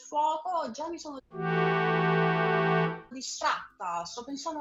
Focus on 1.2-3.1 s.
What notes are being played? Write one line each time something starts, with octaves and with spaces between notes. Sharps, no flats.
E3 A3 F#4 G4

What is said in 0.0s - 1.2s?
fuoco, già mi sono